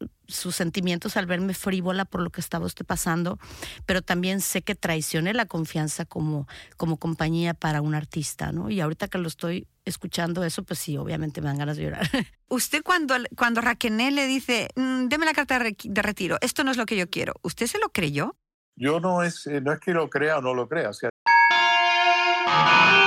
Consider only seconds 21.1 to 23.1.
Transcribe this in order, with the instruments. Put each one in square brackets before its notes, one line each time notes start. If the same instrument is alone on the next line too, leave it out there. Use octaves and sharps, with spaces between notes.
[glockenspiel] A#5 G#6 C#7
[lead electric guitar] F4
D#2
[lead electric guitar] E3 F#3 [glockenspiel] F#6 D#7
[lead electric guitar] G4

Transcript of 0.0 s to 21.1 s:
sus sentimientos al verme frívola por lo que estaba usted pasando, pero también sé que traicioné la confianza como, como compañía para un artista, ¿no? Y ahorita que lo estoy escuchando eso, pues sí, obviamente me dan ganas de llorar. Usted cuando, cuando Raquel le dice, mm, deme la carta de, de retiro, esto no es lo que yo quiero, ¿usted se lo creyó? Yo no es, eh, no es que lo crea o no lo crea, o sea,